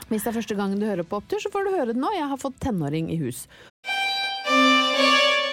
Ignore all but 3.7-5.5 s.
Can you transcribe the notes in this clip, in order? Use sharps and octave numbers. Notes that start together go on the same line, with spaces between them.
G5
C4 D5
C#5 D5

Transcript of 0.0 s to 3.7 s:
Hvis det er første gangen du hører på Opptur, så får du høre det nå. Jeg har fått tenåring i hus.